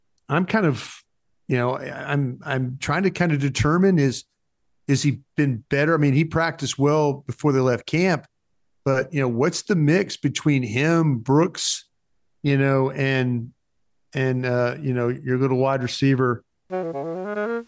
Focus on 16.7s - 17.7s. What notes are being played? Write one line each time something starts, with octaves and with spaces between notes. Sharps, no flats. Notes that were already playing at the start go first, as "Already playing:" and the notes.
F#3
E3
C#3
E3
F#3
G#3
G#3
A#3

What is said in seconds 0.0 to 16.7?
I'm kind of, you know, I'm I'm trying to kind of determine is is he been better? I mean, he practiced well before they left camp, but you know, what's the mix between him, Brooks, you know, and and uh, you know, your little wide receiver,